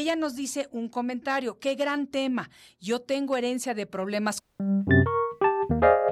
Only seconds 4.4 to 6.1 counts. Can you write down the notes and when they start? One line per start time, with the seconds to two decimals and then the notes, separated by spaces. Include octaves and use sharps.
4.60 G3
4.87 F#2 C3 A6
5.06 A#4 C#6
5.41 G4 A5
5.69 D#2 A#3
5.82 G#4 C5 D5 D#5 F5